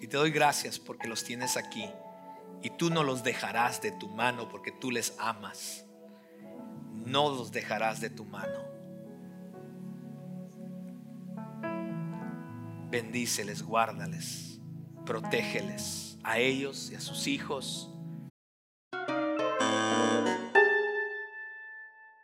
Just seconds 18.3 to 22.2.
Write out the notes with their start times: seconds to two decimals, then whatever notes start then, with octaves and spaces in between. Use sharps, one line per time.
18.93 F#4 F5
19.08 D#4 D5
19.39 A4 C5 D#5
19.60 A2 C4
19.91 A#3 D4 B4 F5
20.26 F#3
20.55 G4 G#4 A5